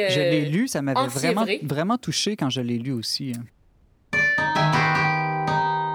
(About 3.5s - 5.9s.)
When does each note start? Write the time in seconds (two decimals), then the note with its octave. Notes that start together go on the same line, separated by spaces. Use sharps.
4.13 D5
4.38 D#4
4.55 D#3 E5 G#5
4.72 B3 F#4 G4 C5
4.95 G4
5.47 D#4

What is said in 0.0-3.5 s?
Euh, je l'ai lu, ça m'avait vraiment, vraiment touché quand je l'ai lu aussi.